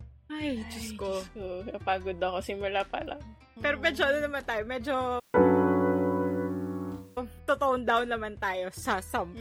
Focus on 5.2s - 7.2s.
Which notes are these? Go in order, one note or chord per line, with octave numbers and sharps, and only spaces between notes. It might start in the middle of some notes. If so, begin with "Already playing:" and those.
G2 F#3 C#4 F#4 A4 B4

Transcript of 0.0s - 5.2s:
Ay, Diyos ko. Napagod ako simula pa lang. Pero medyo ano naman tayo, medyo